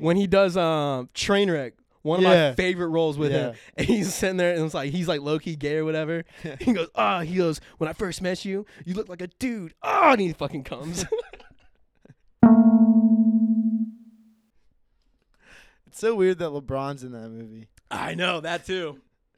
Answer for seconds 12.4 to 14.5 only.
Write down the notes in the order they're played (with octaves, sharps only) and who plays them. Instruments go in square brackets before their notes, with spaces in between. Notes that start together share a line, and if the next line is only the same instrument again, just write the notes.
[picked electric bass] A3 A#3